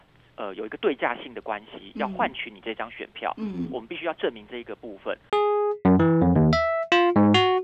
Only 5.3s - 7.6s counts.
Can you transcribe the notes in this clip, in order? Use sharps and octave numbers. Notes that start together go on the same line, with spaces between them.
G#4
F#2
E3
F2
D#2
E5
F4
G#2
F#4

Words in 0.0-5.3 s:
呃，有一个对价性的关系，要换取你这张选票。嗯，我们必须要证明这一个部分。